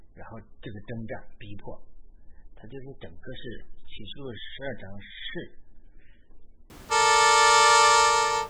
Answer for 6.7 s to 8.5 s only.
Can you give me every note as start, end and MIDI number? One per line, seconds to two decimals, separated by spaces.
6.92 8.42 69
6.92 8.42 70
6.92 8.42 74